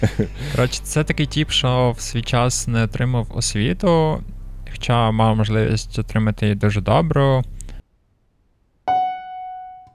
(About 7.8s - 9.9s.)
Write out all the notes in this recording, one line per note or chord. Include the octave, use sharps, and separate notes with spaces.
F#5